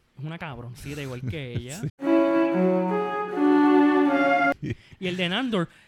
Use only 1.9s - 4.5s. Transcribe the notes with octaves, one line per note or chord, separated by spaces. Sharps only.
C#4 E4
F#3
G#4
D4 F#4
C#4 F5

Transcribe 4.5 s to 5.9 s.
Sí. Y el de Nandor,